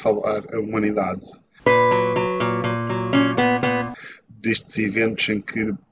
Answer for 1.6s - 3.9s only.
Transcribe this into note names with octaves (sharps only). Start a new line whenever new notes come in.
A#2 B4
F#3
F#3
A#2
A#2
F#3
A#2 C#4
A#2 B3
A#2 B3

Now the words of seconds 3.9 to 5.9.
destes eventos em que